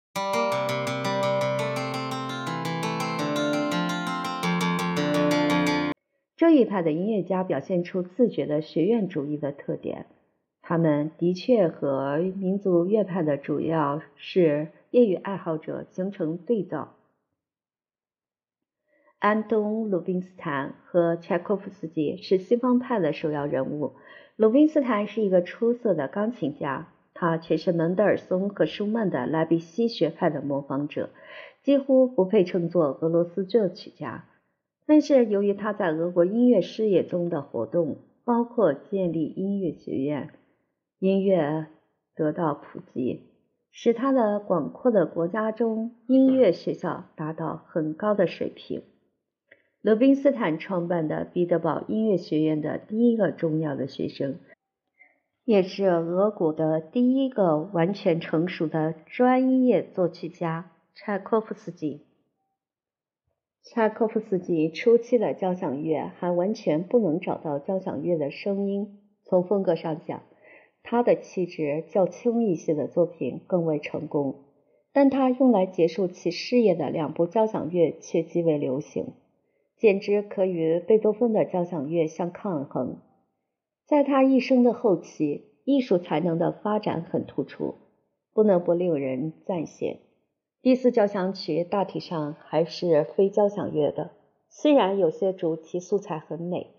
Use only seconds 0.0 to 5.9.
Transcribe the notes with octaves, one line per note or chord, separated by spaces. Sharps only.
G3
A#3
C3
C3
C3
G3
C3
C3
A3
C4
C4
C4
F4
E3
E3
A3
C4
D3
F4
C4
F3
F4
C4
C4
F2
F2
F2
D3
F2
F3
F2
F3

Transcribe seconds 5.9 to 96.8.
这一派的音乐家表现出自觉的学院主义的特点，他们的确和民族乐派的主要是业余爱好者形成对照。安东·鲁宾斯坦和柴可夫斯基是西方派的首要人物。鲁宾斯坦是一个出色的钢琴家，他却是门德尔松和舒曼的莱比锡学派的模仿者，几乎不配称作俄罗斯作曲家。但是，由于他在俄国音乐事业中的活动，包括建立音乐学院，音乐得到普及，使他的广阔的国家中音乐学校达到很高的水平。罗宾斯坦创办的彼得堡音乐学院的第一个重要的学生，也是俄国的第一个完全成熟的专业作曲家柴可夫斯基。柴可夫斯基初期的交响乐还完全不能找到交响乐的声音。从风格上讲，他的气质较轻一些的作品更为成功，但他用来结束其事业的两部交响乐却极为流行，简直可与贝多芬的交响乐相抗衡。在他一生的后期，艺术才能的发展很突出，不能不令人赞羡。第四交响曲大体上还是非交响乐的，虽然有些主题素材很美，